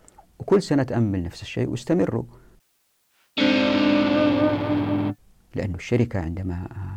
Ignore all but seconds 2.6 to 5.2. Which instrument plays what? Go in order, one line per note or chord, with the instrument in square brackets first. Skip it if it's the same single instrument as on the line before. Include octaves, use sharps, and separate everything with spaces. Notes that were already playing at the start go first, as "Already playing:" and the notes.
[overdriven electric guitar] G#2 D3 [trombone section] C4 [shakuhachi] D4